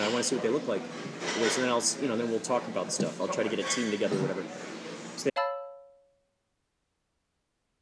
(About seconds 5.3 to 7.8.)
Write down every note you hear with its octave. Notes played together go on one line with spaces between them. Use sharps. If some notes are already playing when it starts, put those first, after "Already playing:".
C#5 F5 A5 B5 E6 A6